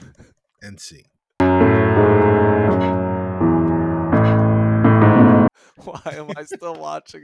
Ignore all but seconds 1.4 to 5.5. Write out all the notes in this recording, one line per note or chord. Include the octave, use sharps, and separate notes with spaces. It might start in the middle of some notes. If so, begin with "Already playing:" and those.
Already playing: F#2 F#3
A2 A3
G#2 G#3
F#2 F#3
E2 E3
A1 A2
A1 A2
G#2
B2
A1 A2